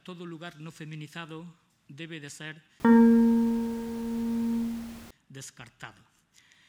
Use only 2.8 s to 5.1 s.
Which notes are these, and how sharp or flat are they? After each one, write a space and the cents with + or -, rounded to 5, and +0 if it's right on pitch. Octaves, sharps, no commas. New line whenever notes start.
A#3 -15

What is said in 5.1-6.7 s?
descartado.